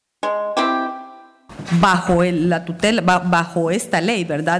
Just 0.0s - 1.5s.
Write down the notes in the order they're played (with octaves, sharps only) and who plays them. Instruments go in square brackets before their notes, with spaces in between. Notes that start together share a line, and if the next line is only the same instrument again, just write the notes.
[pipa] G#3
C4 E4 G4